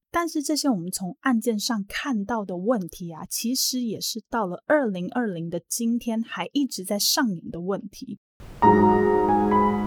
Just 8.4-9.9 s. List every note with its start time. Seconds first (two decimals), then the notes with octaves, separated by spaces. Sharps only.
8.62 G#2 F#3 A#5
9.29 G#5
9.51 B5